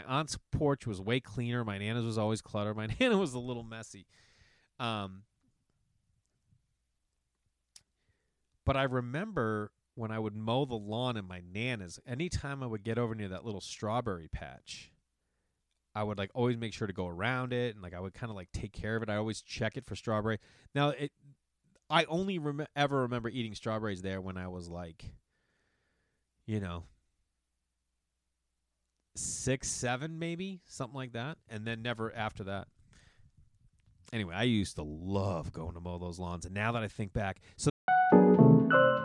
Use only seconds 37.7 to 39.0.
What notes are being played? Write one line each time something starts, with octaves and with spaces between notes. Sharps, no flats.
F#5
F#3 B3 D4 G#4 A#4 A5
C3 D#3 E3 A3
C5 D5 E6 F#6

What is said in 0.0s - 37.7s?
aunt's porch was way cleaner. My nana's was always cluttered. My nana was a little messy. Um, but I remember when I would mow the lawn in my nana's, anytime I would get over near that little strawberry patch, I would like always make sure to go around it and like I would kind of like take care of it. I always check it for strawberry. Now it I only rem- ever remember eating strawberries there when I was like you know 6 7 maybe, something like that, and then never after that. Anyway, I used to love going to mow those lawns and now that I think back, so